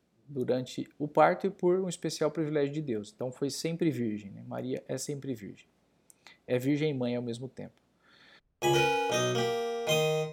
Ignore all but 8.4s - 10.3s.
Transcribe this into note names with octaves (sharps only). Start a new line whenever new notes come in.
C#2 G#5 B5
C#4 A#4 B4
B1 D#4 D#5
A#3 G4
D#3 C6 D#6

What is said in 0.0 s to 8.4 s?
durante o parto e por um especial privilégio de Deus. Então foi sempre virgem. Né? Maria é sempre virgem. É virgem e mãe ao mesmo tempo.